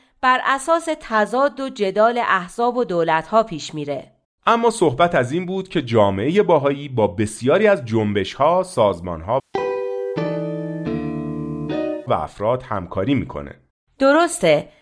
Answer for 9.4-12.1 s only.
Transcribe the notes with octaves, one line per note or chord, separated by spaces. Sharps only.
G4 B4
E3 D#4 A4 D5
D#2 D3 A#3 E4
D#4 F#4 C5 D5 D#5